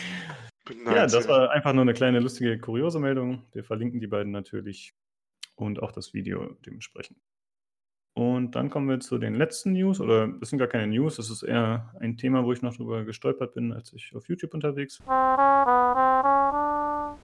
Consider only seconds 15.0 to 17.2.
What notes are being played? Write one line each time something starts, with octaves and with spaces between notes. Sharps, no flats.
C4
C#4
B3
C4
C#4
D4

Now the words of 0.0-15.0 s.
ja, das war einfach nur eine kleine lustige, kuriose Meldung. Wir verlinken die beiden natürlich und auch das Video dementsprechend. Und dann kommen wir zu den letzten News, oder es sind gar keine News, es ist eher ein Thema, wo ich noch drüber gestolpert bin, als ich auf YouTube unterwegs